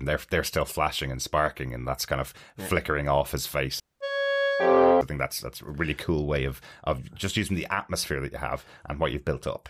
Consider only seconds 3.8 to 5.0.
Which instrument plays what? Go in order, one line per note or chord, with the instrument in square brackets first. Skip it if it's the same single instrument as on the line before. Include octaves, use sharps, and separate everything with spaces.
[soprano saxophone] C#5
[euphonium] F2 [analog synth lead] G4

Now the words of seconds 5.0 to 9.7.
I think that's that's a really cool way of of just using the atmosphere that you have and what you've built up.